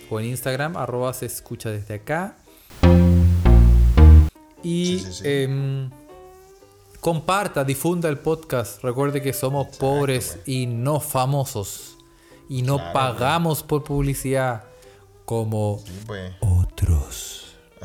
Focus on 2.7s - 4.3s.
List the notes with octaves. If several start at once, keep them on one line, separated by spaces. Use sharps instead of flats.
F2
A#1
D#2